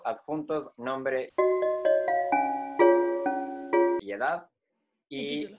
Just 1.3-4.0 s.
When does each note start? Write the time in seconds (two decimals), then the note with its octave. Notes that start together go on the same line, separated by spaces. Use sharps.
1.38 F#4 D#5
1.62 D#5
1.85 C#5 D#5
2.08 F5
2.32 C#4 G#5
2.79 F4 G#4 C#5
3.26 C#4
3.73 F4 G#4 C#5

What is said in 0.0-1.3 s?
adjuntos, nombre